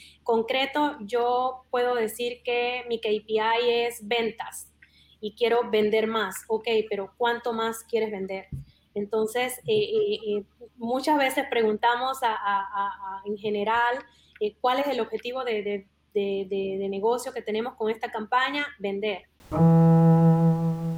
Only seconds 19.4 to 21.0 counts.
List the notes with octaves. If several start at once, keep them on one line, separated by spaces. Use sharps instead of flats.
E3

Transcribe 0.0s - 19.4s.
concreto, yo puedo decir que mi KPI es ventas y quiero vender más. Ok, pero ¿cuánto más quieres vender? Entonces, eh, eh, eh, muchas veces preguntamos en general cuál es el objetivo de, de, negocio que tenemos con esta campaña, vender.